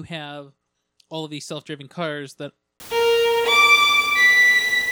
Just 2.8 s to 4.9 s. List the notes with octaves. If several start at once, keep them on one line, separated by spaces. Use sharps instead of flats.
A#4
D6
B6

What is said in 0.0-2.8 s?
have all of these self-driving cars that